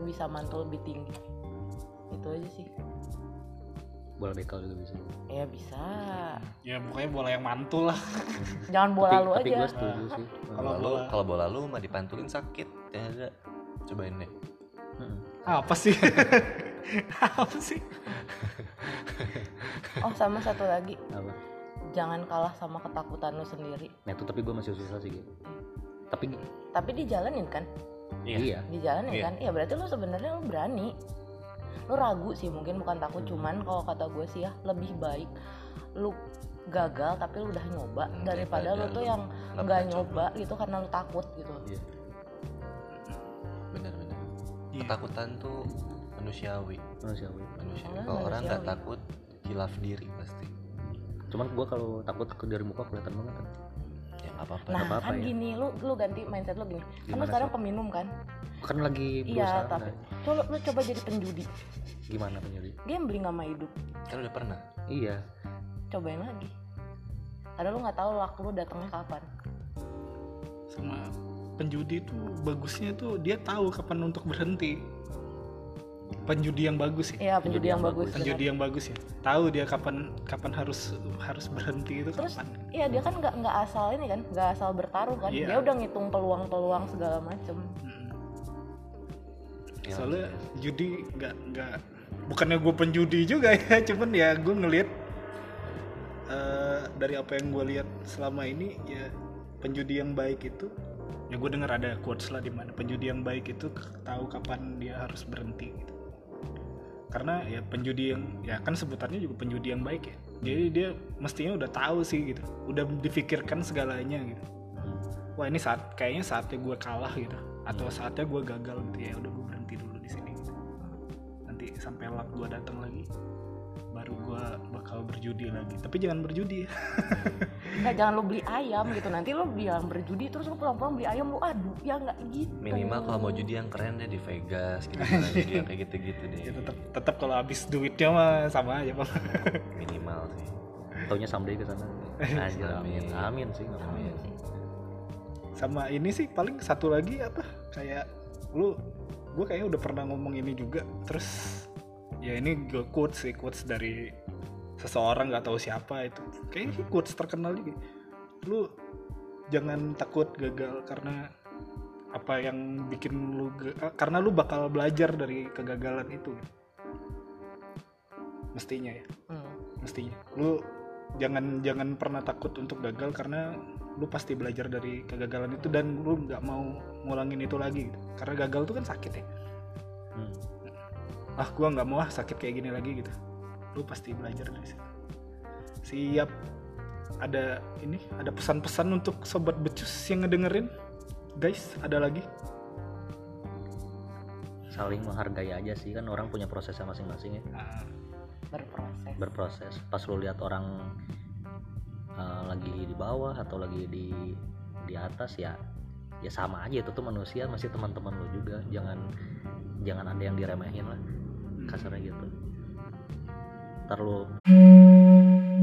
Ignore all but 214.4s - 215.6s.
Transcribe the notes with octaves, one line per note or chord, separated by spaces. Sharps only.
F#3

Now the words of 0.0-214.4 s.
bisa mantul lebih tinggi. Itu aja sih. Bola bekel juga bisa Ya bisa. ya pokoknya bola yang mantul lah Jangan bola tapi, lu tapi aja. gue setuju sih Kalau kalau lu bola- kalau bola lu mah dipantulin sakit ya enggak cobain deh Hmm. apa sih apa sih Oh sama satu lagi, apa jangan kalah sama ketakutan lu sendiri. nah itu tapi gue masih susah sih gitu tapi Tapi dijalanin kan? iya, Dijalanin Iya. kan? Iya berarti lu sebenarnya lu berani. Lu ragu sih mungkin bukan takut, Hmm. cuman kalau kata gue sih ya lebih baik lu gagal tapi lu udah nyoba Hmm, daripada lu tuh yang nggak nyoba gitu karena lu takut gitu. iya. benar-benar Iya. ketakutan tuh manusiawi. Manusiawi. Manusiawi. Oh, kalau orang nggak takut hilaf diri pasti. Cuman gue kalau takut ke dari muka kelihatan banget kan ya nggak apa-apa Nah apa-apa kan ya. gini lu lu ganti mindset lu gini. Kan lu sekarang peminum kan? kan lagi Iya berusaha tapi kan. coba lu coba jadi penjudi. gimana penyuri Gambling sama hidup. kan udah pernah iya Cobain lagi. Karena lu nggak tahu luck lu datangnya kapan. sama penjudi tuh bagusnya tuh dia tahu kapan untuk berhenti penjudi yang bagus sih Iya penjudi yang bagus. penjudi yang bagus ya tahu dia kapan kapan harus harus berhenti itu Terus kapan iya dia kan nggak nggak asal ini kan, nggak asal bertaruh kan. Iya. Dia udah ngitung peluang-peluang segala macem. Mm. Ya, soalnya judi nggak nggak bukannya gue penjudi juga ya cuman ya gue ngelihat eh, dari apa yang gue lihat selama ini ya penjudi yang baik itu ya gue dengar ada quotes lah di mana penjudi yang baik itu tahu kapan dia harus berhenti gitu karena ya penjudi yang ya kan sebutannya juga penjudi yang baik ya. Jadi dia mestinya udah tahu sih gitu. Udah difikirkan segalanya gitu. Wah ini saat kayaknya saatnya gue kalah gitu. Atau saatnya gue gagal gitu. Ya udah gue berhenti dulu di sini. Gitu. nanti sampai luck gue datang lagi baru gue bakal berjudi lagi. Tapi jangan berjudi. Ya Nggak jangan lo beli ayam gitu. Nanti lo bilang berjudi terus lo pulang-pulang beli ayam lo adu. Ya nggak gitu. minimal kalau mau judi yang keren deh di Vegas gitu judi yang kayak gitu-gitu deh. Ya tetap tetap kalau habis duitnya mah sama aja bang. Minimal sih. Taunya someday ke sana. Anjir amin. Amin. Sih nggak amin Amin. Sih. sama ini sih paling satu lagi apa? Kayak lu gue kayaknya udah pernah ngomong ini juga. Terus ya ini gue quotes sih quotes dari seseorang nggak tahu siapa itu kayaknya sih quotes terkenal juga lu jangan takut gagal karena apa yang bikin lu eh, karena lu bakal belajar dari kegagalan itu mestinya ya Hmm. mestinya lu jangan jangan pernah takut untuk gagal karena lu pasti belajar dari kegagalan itu dan lu nggak mau ngulangin itu lagi gitu. karena gagal tuh kan sakit ya Hmm. Ah gua nggak mau ah sakit kayak gini lagi gitu. Lu pasti belajar dari situ. Siap. Ada ini ada pesan-pesan untuk sobat becus yang ngedengerin? Guys ada lagi? Saling menghargai aja sih kan orang punya prosesnya masing-masing ya. Nah, Berproses. berproses. Pas lu lihat orang uh, lagi di bawah atau lagi di di atas ya ya sama aja. Itu tuh manusia masih teman-teman lu juga. Jangan jangan ada yang diremehin lah kasarnya gitu. Ntar lu